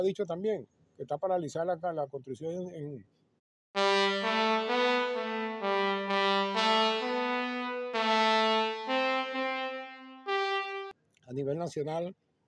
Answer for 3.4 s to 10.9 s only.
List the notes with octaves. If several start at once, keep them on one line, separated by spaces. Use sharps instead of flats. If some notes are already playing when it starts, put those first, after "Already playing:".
G3
A3
B3
A3
G3
G3
A3
B3
A3
C4
C4
G4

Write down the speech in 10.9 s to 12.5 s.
a nivel nacional